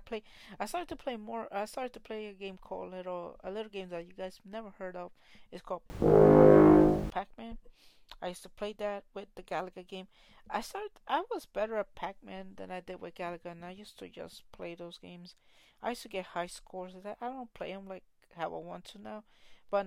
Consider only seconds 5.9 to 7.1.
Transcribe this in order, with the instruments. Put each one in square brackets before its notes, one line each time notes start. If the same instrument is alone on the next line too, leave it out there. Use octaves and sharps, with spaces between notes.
[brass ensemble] G#1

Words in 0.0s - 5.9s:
play, I started to play more. I started to play a game called little a little game that you guys never heard of. It's called